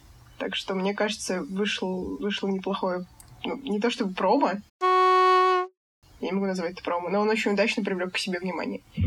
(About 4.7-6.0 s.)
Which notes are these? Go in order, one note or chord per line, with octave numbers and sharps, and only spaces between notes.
F#4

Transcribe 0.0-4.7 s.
Так что, мне кажется, вышел, вышло неплохое, ну, не то чтобы промо,